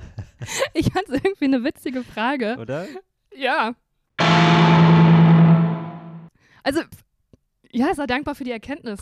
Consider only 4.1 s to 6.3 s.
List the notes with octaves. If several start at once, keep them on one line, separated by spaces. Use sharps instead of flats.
E3 F3 A3 F4 G#4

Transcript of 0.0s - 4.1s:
ich fand es irgendwie eine witzige Frage. oder? Ja.